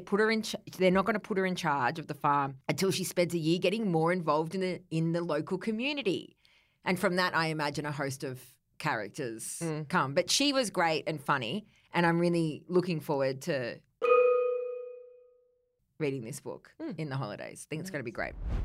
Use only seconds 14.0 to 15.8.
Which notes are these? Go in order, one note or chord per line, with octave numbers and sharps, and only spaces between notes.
A#4 B4 D#6 D#7